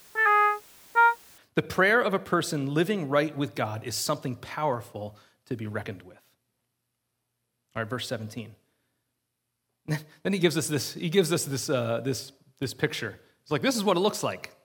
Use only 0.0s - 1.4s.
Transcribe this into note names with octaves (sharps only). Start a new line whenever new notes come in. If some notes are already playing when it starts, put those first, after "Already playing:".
A4
G#4
A#4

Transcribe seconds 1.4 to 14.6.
The prayer of a person living right with God is something powerful to be reckoned with. All right, verse 17. then he gives us this, he gives us this, uh, this, this picture. It's like, this is what it looks like.